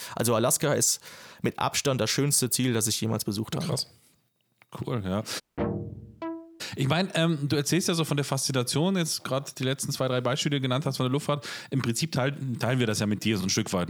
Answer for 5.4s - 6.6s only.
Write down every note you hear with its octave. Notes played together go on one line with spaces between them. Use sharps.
C#2 G2 A#2 D#3 G3 A3
E4